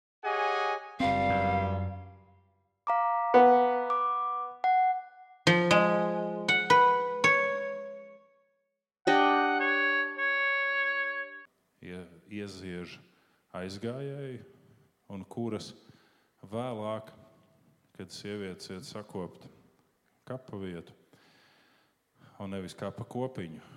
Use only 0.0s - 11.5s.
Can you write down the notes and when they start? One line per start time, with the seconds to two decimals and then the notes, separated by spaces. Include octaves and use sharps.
0.24 G4 G#4 C#5 D#5 F#5 G#5
1.00 F#1 G2 A#2 G3 C4 F5
1.29 F#2
2.87 F5 A#5 D6
3.34 B3
3.90 D6
4.64 F#5
5.47 F3
5.71 G#3
6.48 F#5
6.70 B4
7.24 C#5
9.07 D4 G4 D#5 F#5
9.60 C#5
10.18 C#5